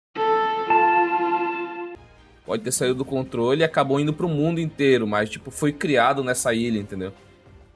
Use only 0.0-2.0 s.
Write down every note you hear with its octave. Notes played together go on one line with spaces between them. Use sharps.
A4
F4 A5